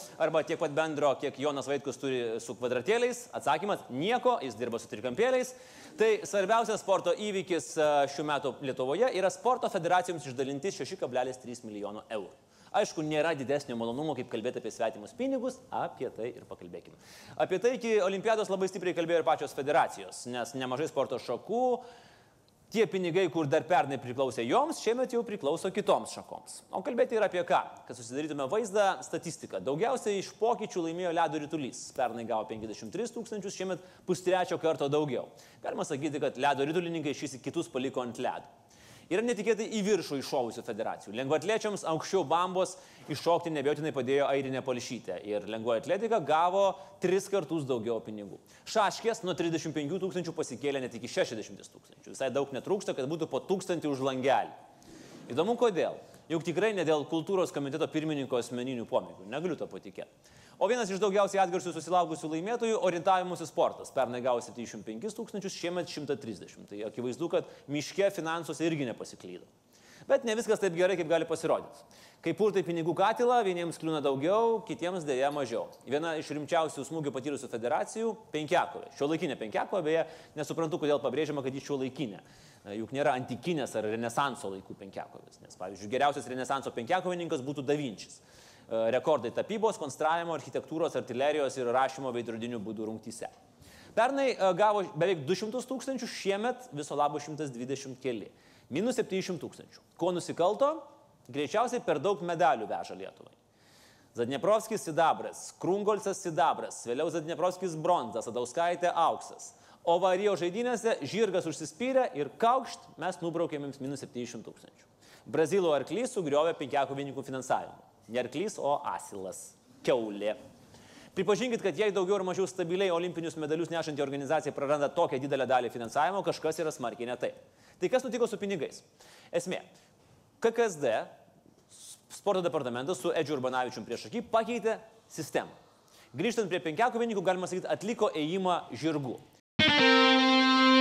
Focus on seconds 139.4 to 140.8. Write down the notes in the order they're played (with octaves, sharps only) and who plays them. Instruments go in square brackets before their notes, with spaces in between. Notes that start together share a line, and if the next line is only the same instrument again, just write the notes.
[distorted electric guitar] D#4
D4
[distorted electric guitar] C4 [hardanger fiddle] A#4
[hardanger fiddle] C5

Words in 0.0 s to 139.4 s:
arba tiek pat bendro, kiek Jonas Vaitkus turi su kvadratėliais, atsakymas- nieko, jis dirba su trikampėliais. Tai svarbiausias sporto įvykis e, šių metų Lietuvoje yra sporto federacijoms išdalinti 6,3 milijono eurų. Aišku, nėra didesnio malonumo, kaip kalbėti apie svetimus pinigus, apie tai ir pakalbėkime. Apie tai iki olimpiados labai stipriai kalbėjo ir pačios federacijos, nes nemažai sporto šakų, tie pinigai, kur dar pernai priklausė joms, šiemet jau priklauso kitoms šakoms. O kalbėti ir apie ką, kad susidarytume vaizdą, statistiką. Daugiausiai iš pokyčių laimėjo ledo rytulys. Pernai gavo 53 tūkstančius, šiemet pustrečio karto daugiau. Galima sakyti, kad ledo rytulininkai šis kitus paliko ant ledo yra netikėtai į viršų iššovusių federacijų. Lengvatliečiams aukščiau bambos iššokti nebejotinai padėjo Airinė Palšytė ir lengvoji atletika gavo tris kartus daugiau pinigų. Šaškės nuo 35 tūkstančių pasikėlė net iki 60 tūkstančių. Visai daug netrūksta, kad būtų po tūkstantį už langelį. Įdomu kodėl. Juk tikrai ne dėl kultūros komiteto pirmininko asmeninių pomėgių. Negaliu to patikėti. O vienas iš daugiausiai atgarsių susilaukusių laimėtojų- orientavimuose sportas. Pernai gavo 75 tūkstančius, šiemet 130. Tai akivaizdu, kad miške finansuose irgi nepasiklydo. Bet ne viskas taip gerai, kaip gali pasirodyti. Kai purtai pinigų katilą, vieniems kliūna daugiau, kitiems dėja mažiau. Viena iš rimčiausių smūgių patyrusių federacijų- penkiakovė. Šio laikinė penkiakovė, beje, nesuprantu, kodėl pabrėžiama, kad ji šio laikinė. Juk nėra antikinės ar renesanso laikų penkiakovės. Nes, pavyzdžiui, geriausias renesanso penkiakovininkas būtų Davinčis. E, rekordai tapybos, konstravimo, architektūros, artilerijos ir rašymo veidrodinių būdų rungtyse. Pernai e, gavo beveik 200 tūkstančių, šiemet viso labo 120 keli. Minus 700 tūkstančių. Ko nusikalto? Greičiausiai per daug medalių veža Lietuvai. Zadneprovskis sidabras, Krungolcas sidabras, vėliau Zadneprovskis bronzas, Adauskaitė auksas. O varijo žaidynėse žirgas užsispyrė ir kaukšt mes nubraukėm jums minus 700 tūkstančių. Brazilo arklys sugriovė penkiakovininkų finansavimą. Ne arklys, o asilas. Keulė. Pripažinkit, kad jei daugiau ar mažiau stabiliai olimpinius medalius nešanti organizacija praranda tokią didelę dalį finansavimo, kažkas yra smarkiai ne taip. Tai kas nutiko su pinigais? Esmė. KKSD, sporto departamentas su Edžiu Urbanavičium prieš akį pakeitė sistemą. Grįžtant prie penkiakovininkų, galima sakyti, atliko ėjimą žirgų.